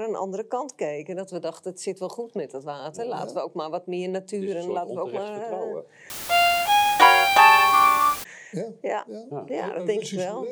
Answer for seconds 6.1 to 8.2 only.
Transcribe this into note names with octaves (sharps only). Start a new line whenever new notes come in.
F5
G#5
F#4 A#4 C#5 F5 G5 B5
G3 G#4 A5 C#6
D4 D6